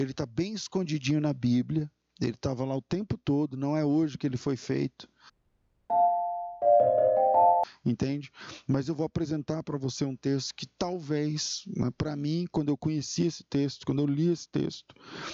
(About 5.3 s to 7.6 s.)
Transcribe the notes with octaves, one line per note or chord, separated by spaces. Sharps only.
F5 A5
D5 F5
C5 D#5
C5 D#5
D#5 G5
F5 A5